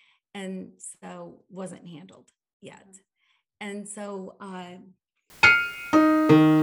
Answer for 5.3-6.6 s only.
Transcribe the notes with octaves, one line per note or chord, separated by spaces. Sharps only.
F6 C7 C#7 D#7
D#4
D#3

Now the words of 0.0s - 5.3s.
and so wasn't handled yet. Mhm. And so uh,